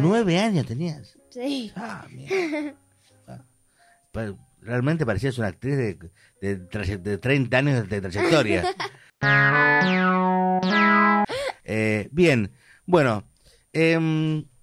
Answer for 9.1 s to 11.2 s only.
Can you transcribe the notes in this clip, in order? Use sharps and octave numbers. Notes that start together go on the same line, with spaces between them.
C#3 G#3
D3 B3
F#3
F#3
G#3 E4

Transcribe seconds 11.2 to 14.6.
Eh, bien, bueno, em,